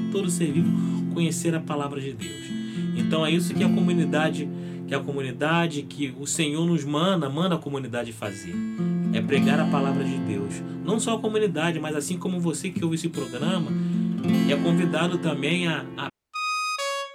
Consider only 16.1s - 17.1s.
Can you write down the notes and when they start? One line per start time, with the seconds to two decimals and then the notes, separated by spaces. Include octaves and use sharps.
16.35 D#6
16.78 C#5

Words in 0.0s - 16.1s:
Todo ser vivo conhecer a palavra de Deus. Então é isso que a comunidade, que a comunidade, que o Senhor nos manda, manda a comunidade fazer. É pregar a palavra de Deus. Não só a comunidade, mas assim como você que ouve esse programa, é convidado também a, a